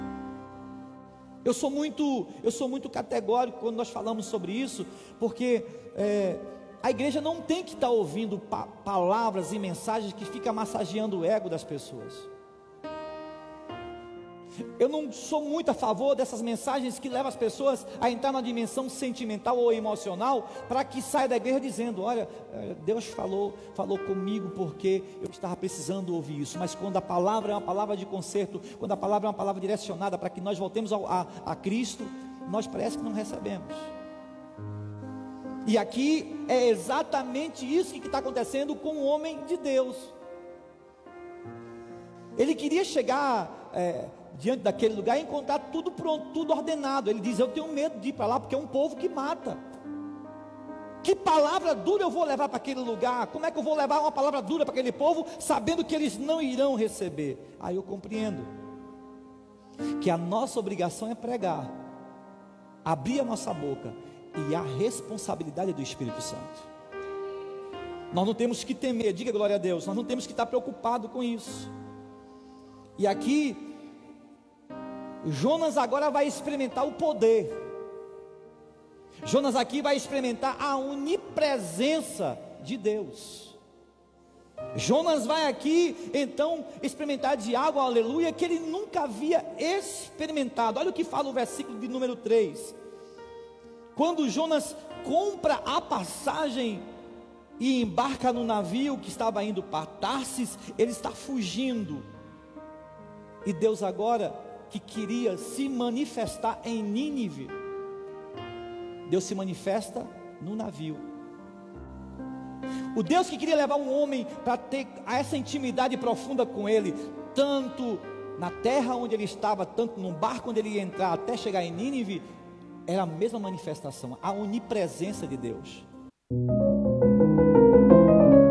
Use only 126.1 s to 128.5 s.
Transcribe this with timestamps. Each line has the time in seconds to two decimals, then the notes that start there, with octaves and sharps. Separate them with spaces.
126.30 B2
126.49 C#2 D#5
126.60 C#5
126.66 C#2 D5
126.85 B2 C5
127.02 C#2 B4
127.20 D#3 B4
127.38 C#2 B4
127.55 C3 A#4
127.73 C#2 B4
127.90 E3 C5
128.08 C#2 D#5
128.20 D5
128.26 C#3
128.32 C#5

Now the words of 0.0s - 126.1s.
Eu sou muito, eu sou muito categórico quando nós falamos sobre isso, porque é, a igreja não tem que estar ouvindo pa palavras e mensagens que ficam massageando o ego das pessoas. Eu não sou muito a favor dessas mensagens que levam as pessoas a entrar na dimensão sentimental ou emocional para que saia da igreja dizendo: Olha, eh, Deus falou, falou comigo porque eu estava precisando ouvir isso. Mas quando a palavra é uma palavra de conserto, quando a palavra é uma palavra direcionada para que nós voltemos ao, a, a Cristo, nós parece que não recebemos. E aqui é exatamente isso que está acontecendo com o homem de Deus. Ele queria chegar é, diante daquele lugar e encontrar tudo pronto, tudo ordenado. Ele diz: Eu tenho medo de ir para lá porque é um povo que mata. Que palavra dura eu vou levar para aquele lugar? Como é que eu vou levar uma palavra dura para aquele povo, sabendo que eles não irão receber? Aí eu compreendo que a nossa obrigação é pregar, abrir a nossa boca e a responsabilidade do Espírito Santo. Nós não temos que temer, diga glória a Deus, nós não temos que estar preocupado com isso. E aqui, Jonas agora vai experimentar o poder. Jonas aqui vai experimentar a onipresença de Deus. Jonas vai aqui então experimentar de água, aleluia, que ele nunca havia experimentado. Olha o que fala o versículo de número 3. Quando Jonas compra a passagem e embarca no navio que estava indo para Tarsis, ele está fugindo. E Deus agora que queria se manifestar em Nínive, Deus se manifesta no navio. O Deus que queria levar um homem para ter essa intimidade profunda com Ele, tanto na terra onde ele estava, tanto no barco onde ele ia entrar, até chegar em Nínive, era a mesma manifestação, a onipresença de Deus.